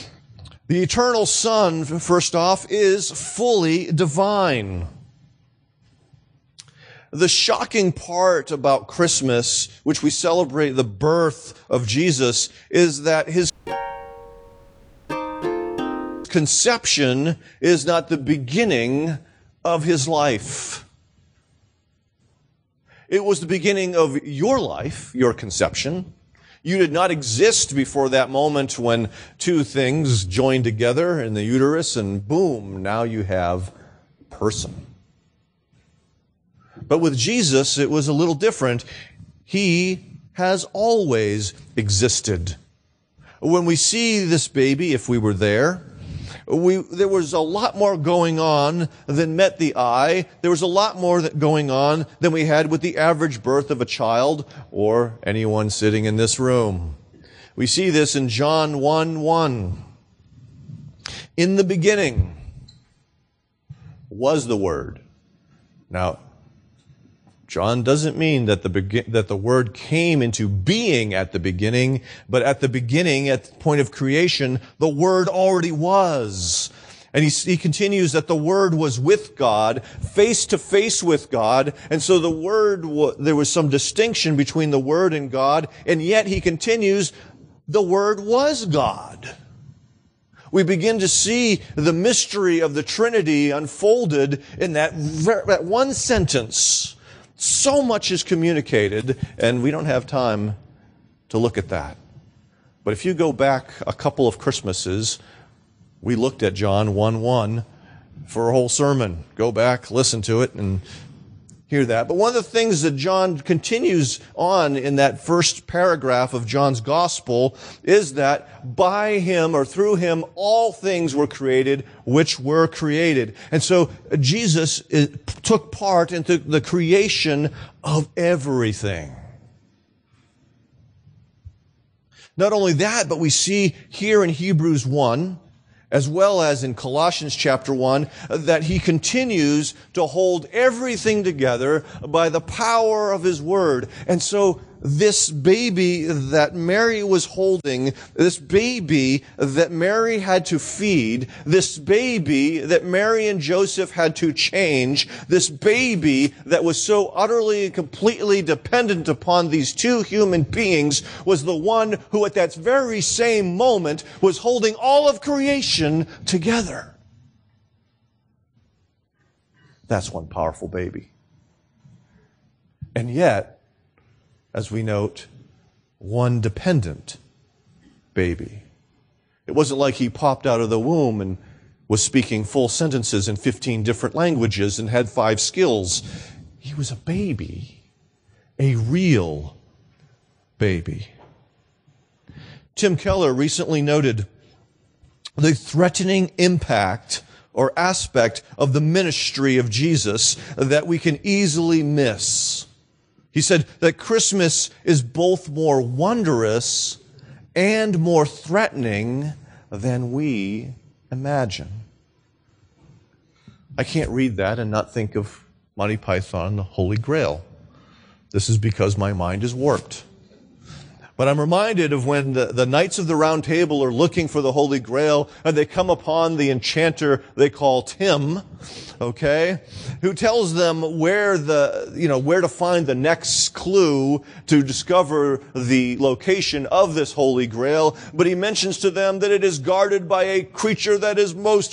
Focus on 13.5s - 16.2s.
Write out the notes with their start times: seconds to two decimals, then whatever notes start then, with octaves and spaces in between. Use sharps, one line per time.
13.67 A#4 C#5 G5
15.10 D#4 C5 A5 D6
15.42 A#3 F4 A4
15.78 C4 D#4